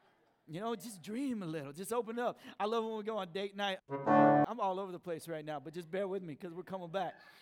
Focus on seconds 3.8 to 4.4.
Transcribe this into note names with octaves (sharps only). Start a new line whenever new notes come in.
C#3
A2 D3 E3 A3 D4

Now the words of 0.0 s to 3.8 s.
you know, just dream a little. Just open up. I love when we go on date night.